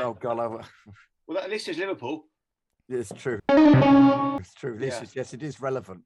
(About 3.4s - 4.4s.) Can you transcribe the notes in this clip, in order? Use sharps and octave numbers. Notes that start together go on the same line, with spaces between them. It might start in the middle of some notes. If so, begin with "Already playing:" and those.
C#4
D#4
D4
C3
C#4